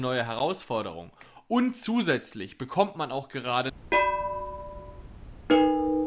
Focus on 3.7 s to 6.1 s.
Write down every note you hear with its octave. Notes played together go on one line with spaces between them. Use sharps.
F#4 D5 B5
D#4 A#4 B4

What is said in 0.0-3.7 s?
neue Herausforderung und zusätzlich bekommt man auch gerade